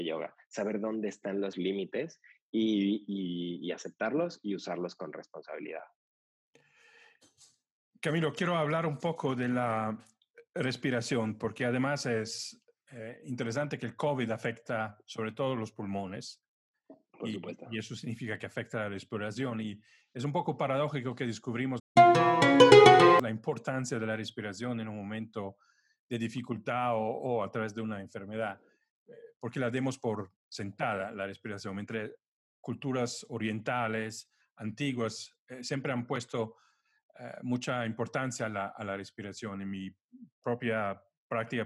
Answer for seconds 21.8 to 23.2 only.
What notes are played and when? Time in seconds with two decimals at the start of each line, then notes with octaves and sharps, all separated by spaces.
21.97 F4
22.15 E3
22.42 C#4
22.60 B4
22.72 G#4
22.86 F#4
23.00 F3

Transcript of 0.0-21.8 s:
yoga, saber dónde están los límites y, y, y aceptarlos y usarlos con responsabilidad. Camilo, quiero hablar un poco de la respiración, porque además es eh, interesante que el COVID afecta sobre todo los pulmones. Y, y, eso significa que afecta la respiración. Y es un poco paradójico que descubrimos